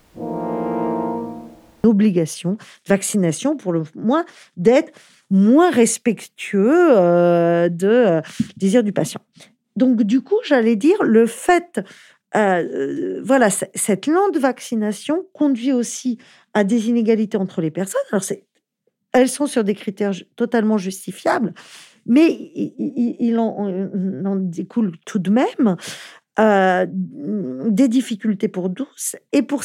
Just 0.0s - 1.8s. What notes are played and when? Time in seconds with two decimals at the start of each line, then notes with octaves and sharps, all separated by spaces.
0.15 A2 E3 F3 A#3 D#4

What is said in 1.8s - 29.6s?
obligation de vaccination pour le moins d'être moins respectueux euh, de euh, désir du patient. Donc, du coup, j'allais dire, le fait voilà, cette lente vaccination conduit aussi à des inégalités entre les personnes. Alors, elles sont sur des critères totalement justifiables, mais il, en, découle tout de même euh, des difficultés pour tous et pour